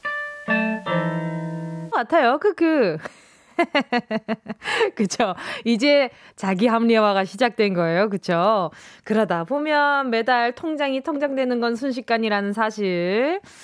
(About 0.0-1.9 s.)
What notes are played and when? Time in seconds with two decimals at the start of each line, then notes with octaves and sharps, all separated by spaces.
0.05 D5
0.48 F#3 A3 A5
0.86 E3 F3 D#4 A4 C5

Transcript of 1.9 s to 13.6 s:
같아요. 그 그. 그쵸. 이제 자기 합리화가 시작된 거예요. 그쵸. 그러다 보면 매달 통장이 통장되는 건 순식간이라는 사실.